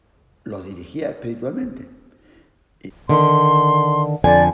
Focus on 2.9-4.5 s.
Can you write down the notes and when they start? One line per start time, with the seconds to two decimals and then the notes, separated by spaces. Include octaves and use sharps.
3.09 D3 D#3 C6
4.24 F2 D3 D5 G#5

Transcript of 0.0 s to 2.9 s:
los dirigía espiritualmente. Y